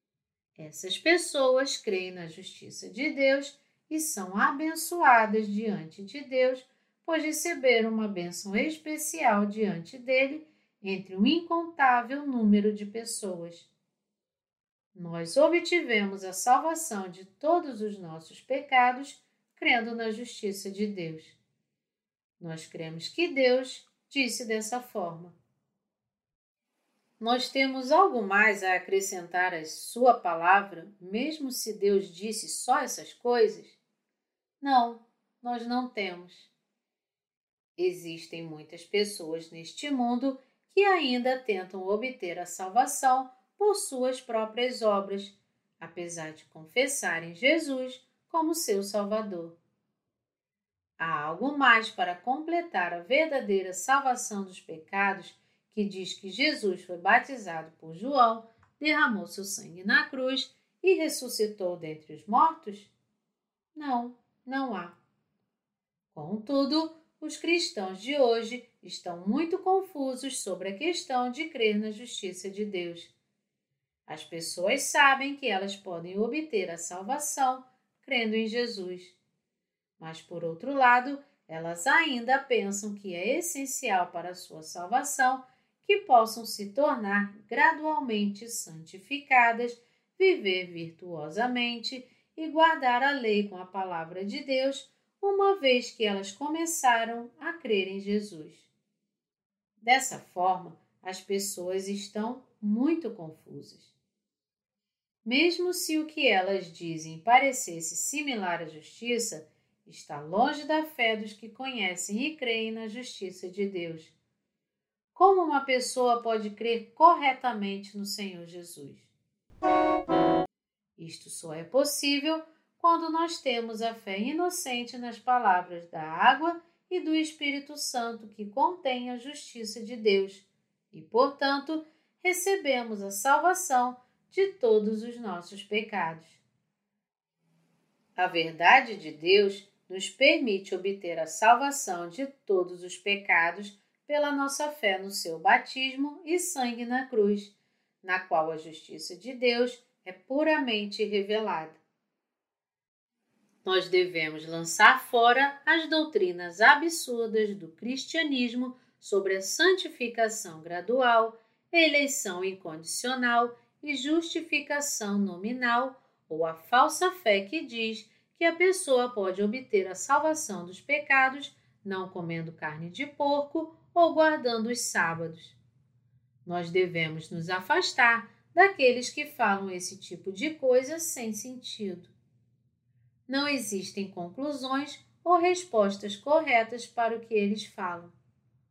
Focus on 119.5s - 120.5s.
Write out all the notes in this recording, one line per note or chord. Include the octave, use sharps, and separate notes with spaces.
D#4 F4 F#4 C#5 F#5
E3 F3 C4 C#4 E4 F#4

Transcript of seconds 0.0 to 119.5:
Essas pessoas creem na justiça de Deus e são abençoadas diante de Deus pois receberam uma bênção especial diante dele entre um incontável número de pessoas. Nós obtivemos a salvação de todos os nossos pecados crendo na justiça de Deus. Nós cremos que Deus disse dessa forma. Nós temos algo mais a acrescentar à Sua palavra, mesmo se Deus disse só essas coisas? Não, nós não temos. Existem muitas pessoas neste mundo que ainda tentam obter a salvação por suas próprias obras, apesar de confessarem Jesus como seu Salvador. Há algo mais para completar a verdadeira salvação dos pecados que diz que Jesus foi batizado por João, derramou seu sangue na cruz e ressuscitou dentre os mortos? Não, não há. Contudo, os cristãos de hoje estão muito confusos sobre a questão de crer na justiça de Deus. As pessoas sabem que elas podem obter a salvação crendo em Jesus. Mas, por outro lado, elas ainda pensam que é essencial para sua salvação que possam se tornar gradualmente santificadas, viver virtuosamente e guardar a lei com a palavra de Deus uma vez que elas começaram a crer em Jesus. Dessa forma, as pessoas estão muito confusas. Mesmo se o que elas dizem parecesse similar à justiça, está longe da fé dos que conhecem e creem na justiça de Deus. Como uma pessoa pode crer corretamente no Senhor Jesus?